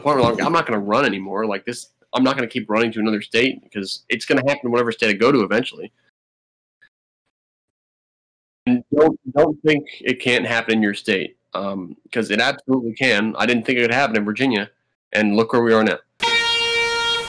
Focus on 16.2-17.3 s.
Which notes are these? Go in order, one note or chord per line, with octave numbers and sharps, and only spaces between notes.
A#4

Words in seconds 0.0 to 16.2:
the point where like, I'm not going to run anymore. Like this, I'm not going to keep running to another state because it's going to happen in whatever state I go to eventually. And don't don't think it can't happen in your state because it absolutely can. I didn't think it could happen in Virginia, and look where we are now.